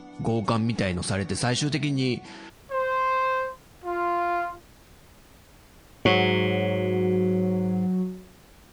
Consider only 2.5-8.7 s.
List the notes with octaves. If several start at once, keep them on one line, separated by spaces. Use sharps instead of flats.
C5
F4
G#2 F#3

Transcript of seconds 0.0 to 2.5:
強姦みたいのされて最終的に